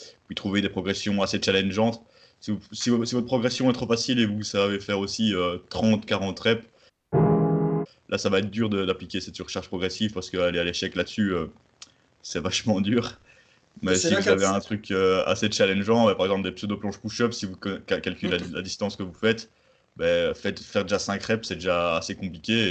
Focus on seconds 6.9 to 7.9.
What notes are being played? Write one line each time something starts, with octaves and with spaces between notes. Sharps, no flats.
D#2 C#3 E3 G#3